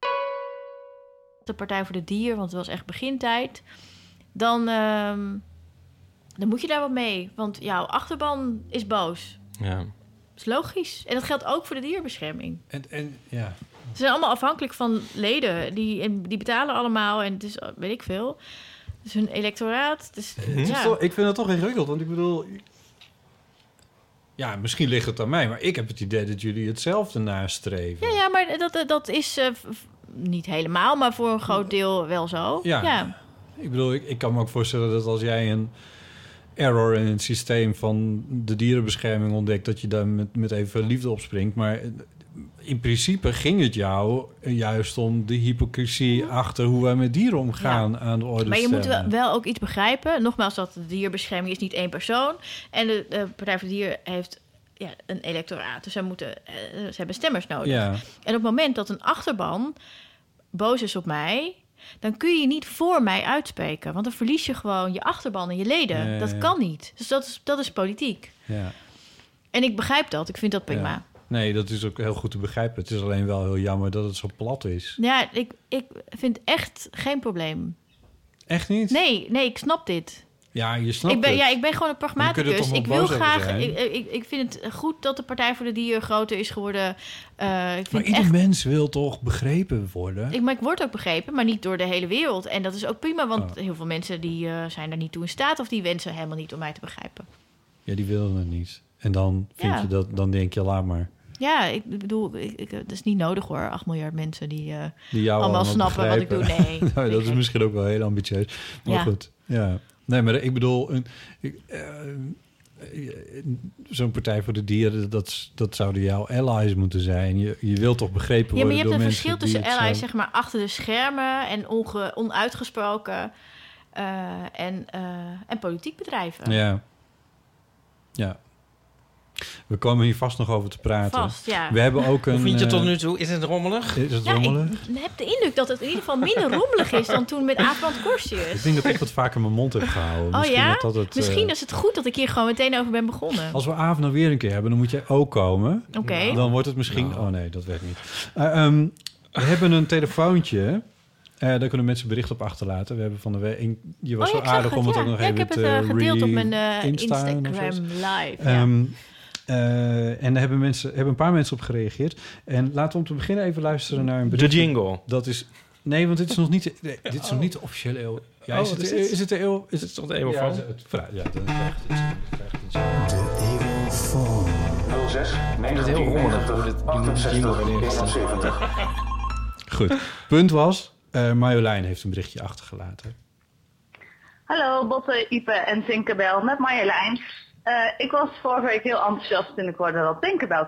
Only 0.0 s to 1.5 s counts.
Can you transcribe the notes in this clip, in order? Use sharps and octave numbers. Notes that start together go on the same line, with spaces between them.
B4 C#5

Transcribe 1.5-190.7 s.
de Partij voor de Dier, want het was echt begintijd. Dan, ehm, dan moet je daar wat mee, want jouw achterban is boos. Ja. Dat is logisch. En dat geldt ook voor de dierbescherming. En, en ja, Ze zijn allemaal afhankelijk van leden. Die, die betalen allemaal en het is, weet ik veel. Het is hun electoraat. Is ja. toch- ik vind het toch ingewikkeld, want ik bedoel... Ja, misschien ligt het aan mij, maar ik heb het idee dat jullie hetzelfde nastreven. ja, ja, maar dat, dat is eh, niet helemaal, maar voor een groot deel wel zo. Ja. ja. Ik bedoel, ik, ik kan me ook voorstellen dat als jij een error in het systeem van de dierenbescherming ontdekt... dat je daar met, met even liefde op springt. Maar in principe ging het jou juist om de hypocrisie achter hoe wij met dieren omgaan aan de orde Maar je moet stellen. wel, wel ook iets begrijpen. Nogmaals, dat de dierbescherming is niet één persoon. En de, de Partij voor de Dieren heeft ja, een electoraat. Dus zij moeten, eh, ze hebben stemmers nodig. Ja. En op het moment dat een achterban boos is op mij... dan kun je niet voor mij uitspreken. Want dan verlies je gewoon je achterban en je leden. Dat kan niet. Dus dat is, dat is politiek. Ja. En ik begrijp dat. Ik vind dat prima. Nee, dat is ook heel goed te begrijpen. Het is alleen wel heel jammer dat het zo plat is. Ja, ik, ik vind echt geen probleem. Echt niet? Nee, nee, ik snap dit. Ja, je snapt ik ben, het. Ja, ik ben gewoon een Maar pragmaticus. Ik wil graag. Ik, ik, ik vind het goed dat de Partij voor de Dieren groter is geworden. Eh, ik Maar vind ieder echt. mens wil toch begrepen worden? Ik, maar ik word ook begrepen, maar niet door de hele wereld. En dat is ook prima, want Oh. heel veel mensen die, eh, zijn daar niet toe in staat... of die wensen helemaal niet om mij te begrijpen. Ja, die willen het niet. En dan, vind Ja. je dat, dan denk je, laat maar. Ja, ik bedoel, ik, ik, het is niet nodig hoor. 8 miljard mensen die, eh, Die jou allemaal snappen wat ik doe. Nee, nou, dat is misschien ook wel heel ambitieus. Maar Ja. goed, ja. Nee, maar ik bedoel, een, eh, zo'n Partij voor de Dieren, dat, dat zouden jouw allies moeten zijn. Je, je wilt toch begrepen Ja, maar worden je hebt een verschil tussen allies, zeg maar, achter de schermen en onge, onuitgesproken eh, en, en politiek bedrijven. Ja. Ja. We komen hier vast nog over te praten. Vast, ja. We hebben ook een... Hoe vind je eh, tot nu toe? Is het rommelig? Is het Ja, rommelig? ik heb de indruk dat het in ieder geval minder rommelig is dan toen met Aafbrand Ik Korsius. denk dat ik wat vaker mijn mond heb gehouden. Oh Misschien ja? dat dat het, Misschien eh, is het goed dat ik hier gewoon meteen over ben begonnen. Als we avond nou weer een keer hebben, dan moet jij ook komen. Oké. Dan wordt het misschien... Oh nee, dat werkt niet. Eh, ehm, we hebben een telefoontje. Eh, daar kunnen mensen bericht op achterlaten. We hebben van de week... Je was Oh ja, zo ik aardig om het ja. ook nog Ja, even ik heb het te eh, gedeeld op mijn eh, Instagram live. ja. Eh, en daar hebben, mensen, hebben een paar mensen op gereageerd. En laten we om te beginnen even luisteren naar een De bericht. jingle. Dat is... Nee, want dit is nog niet, de- nee, dit is nog niet de officiële eeuw. Ja, Oh, is, het, is de- dit? is het de eeuw? Is is toch de eeuw ja, van? het- het- vooruit, ja, dan krijgt het het. 06 Het is heel rommelig hoe dit die jingle erin is. 71. Goed. Punt was, eh Marjolein heeft een berichtje achtergelaten. Hallo Botte, Ipe en Tinkerbell met Marjolein. Eh, ik was vorige week heel enthousiast toen ik hoorde dat Tinkerbell